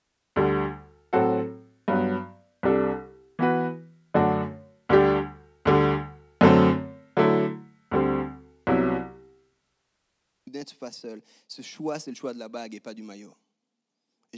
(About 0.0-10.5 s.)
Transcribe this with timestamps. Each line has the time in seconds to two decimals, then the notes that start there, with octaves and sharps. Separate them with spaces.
0.36 D2 D3 G3
1.13 A2 F#3 C4 F#4 A4
1.88 G2 F#3 B3
2.63 C2 C3 G3 D4 A4
3.39 E3 B3 F#4 B4
4.14 F#2 D3 A3 D4 F#4
4.89 D2 D3 G3 D4 G4
5.65 D2 D3 G3
6.41 F#2 D3 F#3 A3 C4
7.17 D3 F#3 A3 E4
7.91 D2 D3 G3 C4
8.67 C2 C3 F#3 B3 E4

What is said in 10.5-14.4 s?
n'êtes pas seuls. Ce choix, c'est le choix de la bague et pas du maillot. Et